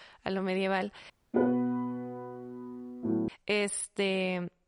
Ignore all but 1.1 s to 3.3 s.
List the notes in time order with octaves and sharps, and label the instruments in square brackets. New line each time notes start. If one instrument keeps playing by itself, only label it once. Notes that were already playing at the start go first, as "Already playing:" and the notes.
[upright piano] B2 B3 F#4 B4
A2 F#3 B3 E4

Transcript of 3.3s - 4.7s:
Este,